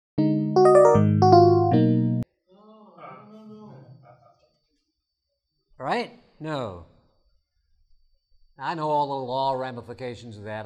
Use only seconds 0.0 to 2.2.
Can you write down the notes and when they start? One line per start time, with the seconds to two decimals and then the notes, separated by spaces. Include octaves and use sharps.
0.18 D3 G#3 D#4
0.56 F#4
0.65 D#5
0.75 D5
0.85 A#4
0.94 G#2 D#3 G#3
1.22 F#4
1.32 F4
1.71 B2 F#3 A#3 D#4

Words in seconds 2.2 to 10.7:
No, no, no. Right? No. I know all the law ramifications of that.